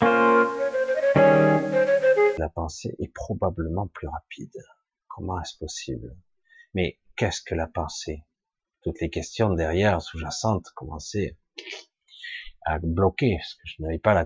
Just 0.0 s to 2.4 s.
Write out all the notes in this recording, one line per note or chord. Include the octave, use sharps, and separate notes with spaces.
A#3 C#4 F4 A#4 C5
C#5
C5
C5
D#5
C#5
D#3 G3 C#4 G#4 C#5
C5
C#5
C5
G#4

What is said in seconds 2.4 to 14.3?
la pensée est probablement plus rapide. Comment est-ce possible? Mais qu'est-ce que la pensée? Toutes les questions derrière, sous-jacentes, commençaient à bloquer, parce que je n'avais pas la